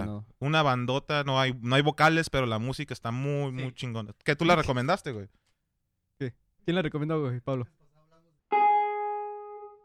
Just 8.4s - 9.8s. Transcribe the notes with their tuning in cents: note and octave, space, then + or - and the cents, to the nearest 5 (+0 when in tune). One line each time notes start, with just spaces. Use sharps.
G#4 +0